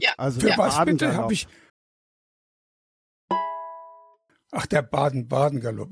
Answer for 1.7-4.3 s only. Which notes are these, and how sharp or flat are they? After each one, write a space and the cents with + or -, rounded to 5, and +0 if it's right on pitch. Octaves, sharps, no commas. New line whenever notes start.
G#4 +0 E5 +0 B5 +0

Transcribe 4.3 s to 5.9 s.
Ach, der Baden-Baden-Galopp.